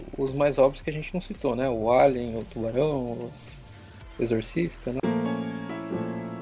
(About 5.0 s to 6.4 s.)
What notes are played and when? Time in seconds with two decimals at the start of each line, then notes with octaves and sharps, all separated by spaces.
5.03 A#2 F3 A3 A#3 A#4
5.25 C#4 C#5
5.69 E4 E5
5.90 A#2 F3 A3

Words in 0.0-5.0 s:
os mais óbvios que a gente não citou, né? O Alien, o Tubarão, o Exorcista, né?